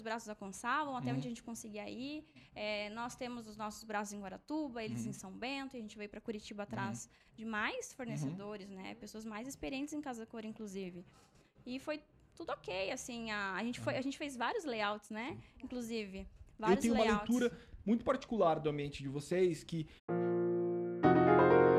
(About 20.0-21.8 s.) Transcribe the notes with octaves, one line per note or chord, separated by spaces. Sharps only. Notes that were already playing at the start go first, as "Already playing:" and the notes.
A#2 F3
F2 C3 F3 D#4 F#4
D#4 F#4
F4 G#4
G#4 C5
F#4 A#4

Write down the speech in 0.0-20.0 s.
braços alcançavam, até onde a gente conseguia ir. É, nós temos os nossos braços em Guaratuba, eles em São Bento, e a gente veio para Curitiba atrás de mais fornecedores, né? Pessoas mais experientes em Casa Cor, inclusive. E foi tudo ok, assim. A, a, gente, foi, a gente fez vários layouts, né? Inclusive. Eu Vários tenho uma layouts. leitura muito particular do ambiente de vocês, que